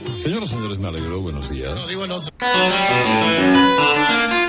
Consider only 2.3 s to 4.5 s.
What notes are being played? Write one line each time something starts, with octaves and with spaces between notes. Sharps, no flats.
B3
F#3
G3
B2
A2
E3
F#2
B4
D3
D4
A#3
F4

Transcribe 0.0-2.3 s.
Señoras y señores, me alegro. Buenos días. No digo el otro.